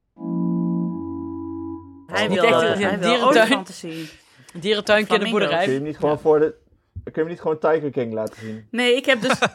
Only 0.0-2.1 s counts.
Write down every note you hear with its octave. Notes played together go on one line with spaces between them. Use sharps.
F3 G#3 A#3 C#4 E4
F#2 C#4 E4